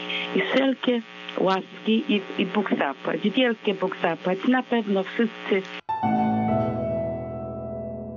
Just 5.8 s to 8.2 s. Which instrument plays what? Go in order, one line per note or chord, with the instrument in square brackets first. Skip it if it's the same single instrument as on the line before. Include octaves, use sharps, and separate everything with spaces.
[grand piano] A5
A1 A2 E3 F#5
E1 E2 E3 E5